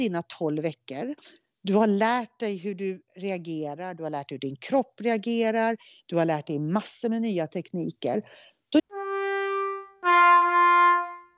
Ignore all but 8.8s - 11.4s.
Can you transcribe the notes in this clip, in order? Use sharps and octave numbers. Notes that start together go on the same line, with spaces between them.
G4
F4
F4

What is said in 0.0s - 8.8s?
dina 12 veckor, du har lärt dig hur du reagerar, du har lärt dig hur din kropp reagerar, du har lärt dig massor med nya tekniker. Då